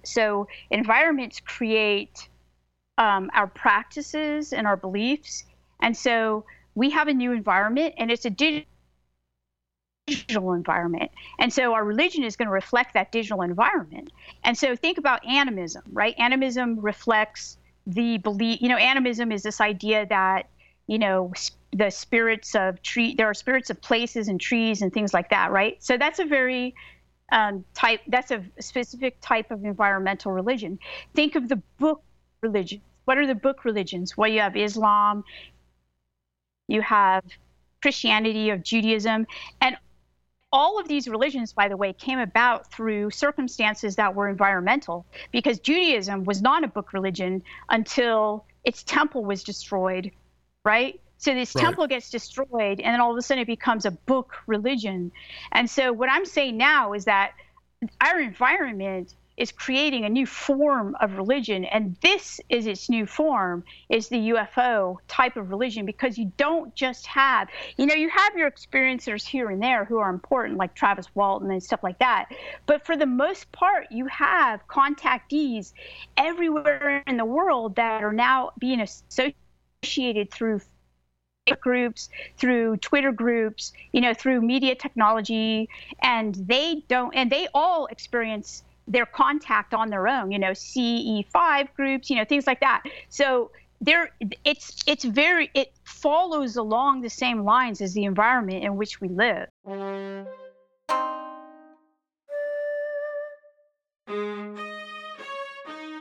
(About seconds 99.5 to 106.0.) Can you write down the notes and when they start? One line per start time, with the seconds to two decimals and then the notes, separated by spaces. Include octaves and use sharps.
99.66 G3
100.26 C5
100.89 C4 D4 D#4
102.30 D5
104.09 G#3
104.56 D#5
105.19 C#5
105.67 D#4